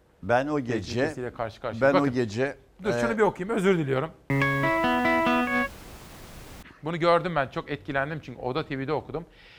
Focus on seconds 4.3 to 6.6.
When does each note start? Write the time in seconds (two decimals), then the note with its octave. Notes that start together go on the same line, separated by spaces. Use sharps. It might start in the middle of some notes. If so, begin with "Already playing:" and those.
Already playing: C#3
4.42 C#5
4.63 E4
4.84 B3
5.05 E4
5.26 B3
5.47 C#5